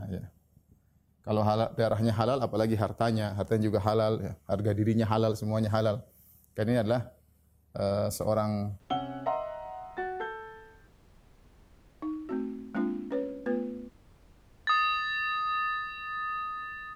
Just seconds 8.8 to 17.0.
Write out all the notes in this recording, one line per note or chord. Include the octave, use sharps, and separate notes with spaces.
C3 C#4 F#5 E6 G7
D#5 E5 F#5 A#5 C6
F#4 A6
A4 G6
D#4
A3 C4 F#4
G#3 A#3 C4 D4 F4
C#4 B4 C#5
A3 B3 F4 B4
D#6 A6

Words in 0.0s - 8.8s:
ya. Kalau halal, darahnya halal, apalagi hartanya, hartanya juga halal, ya. harga dirinya halal, semuanya halal. Karena ini adalah uh, seorang